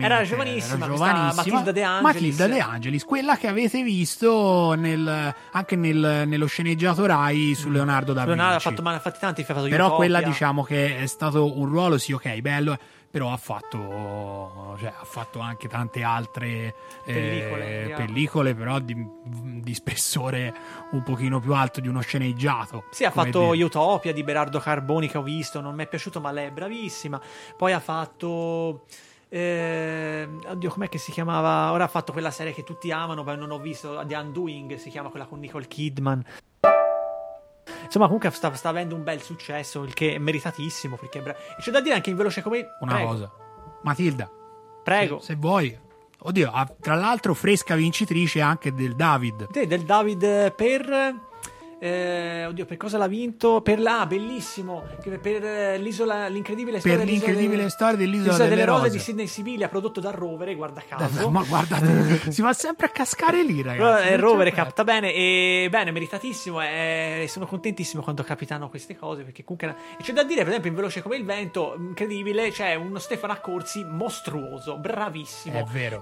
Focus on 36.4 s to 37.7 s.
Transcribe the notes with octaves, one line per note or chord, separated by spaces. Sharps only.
D5 E5 G5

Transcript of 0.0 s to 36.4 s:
Era giovanissima, Era giovanissima. Matilda De Angelis. Matilda De Angelis, quella che avete visto nel- anche nel- nello sceneggiato Rai su Leonardo da Vinci. Leonardo ha fatto, ma ne ha fatti tanti, ha fatto Però Utopia. quella diciamo che è stato un ruolo, sì, ok, bello, però ha fatto, cioè, ha fatto anche tante altre eh, Pellicole, diciamo. pellicole, però di, di spessore un pochino più alto di uno sceneggiato. Sì, ha fatto dire. Utopia di Berardo Carboni che ho visto, non mi è piaciuto, ma lei è bravissima. Poi ha fatto. eh, oddio, com'è che si chiamava? Ora ha fatto quella serie che tutti amano, ma non ho visto. The Undoing si chiama quella con Nicole Kidman.